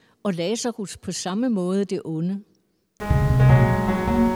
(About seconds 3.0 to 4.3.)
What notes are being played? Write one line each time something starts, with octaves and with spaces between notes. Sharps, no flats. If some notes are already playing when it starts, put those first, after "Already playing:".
Already playing: G#3
C#3
C3
G#3
A#2 F#3
G#3
F#3
F#3 A#3